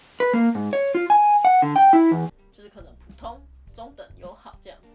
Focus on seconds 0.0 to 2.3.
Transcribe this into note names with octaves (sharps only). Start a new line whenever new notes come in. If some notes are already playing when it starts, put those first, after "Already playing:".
B4
A#3
G#2
C#5
F4
G#5
F#5
D3
G5
E4
E2